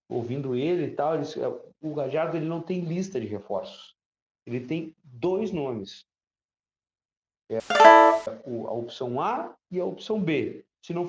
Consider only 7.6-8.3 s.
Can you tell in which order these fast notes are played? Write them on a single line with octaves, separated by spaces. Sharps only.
F5 D5 A4 E4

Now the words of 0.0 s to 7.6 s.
ouvindo ele e tal, ele, o Gajardo ele não tem lista de reforços. Ele tem dois nomes. É